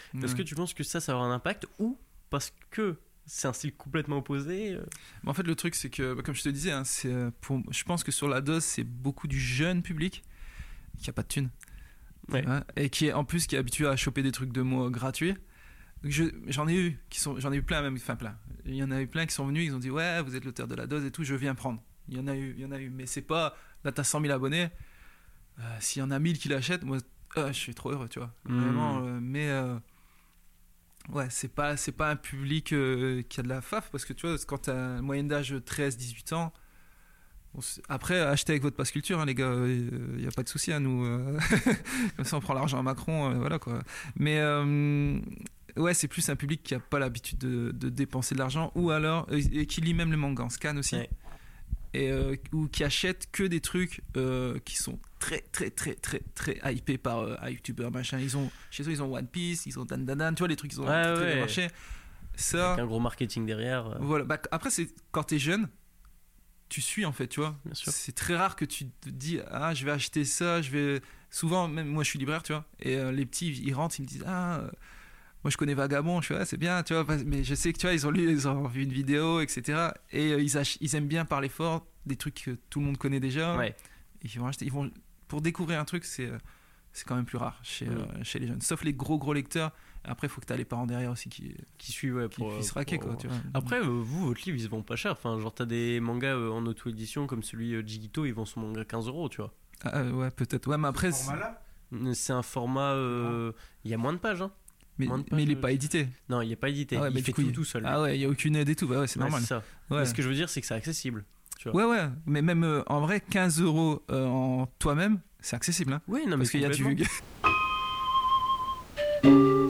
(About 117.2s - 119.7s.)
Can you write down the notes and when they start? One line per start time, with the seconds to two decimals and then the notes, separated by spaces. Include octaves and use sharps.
117.44 C6 D#6 D#7
118.97 D5
119.23 C#3 C#4 G4